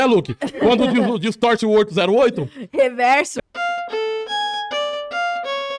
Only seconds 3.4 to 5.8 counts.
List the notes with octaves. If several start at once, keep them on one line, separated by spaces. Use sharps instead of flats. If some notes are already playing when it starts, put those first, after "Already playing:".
F5
A4
G#5
D5
F5
C#5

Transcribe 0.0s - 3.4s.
Luke? Quando dis- distorce o 808? reverso.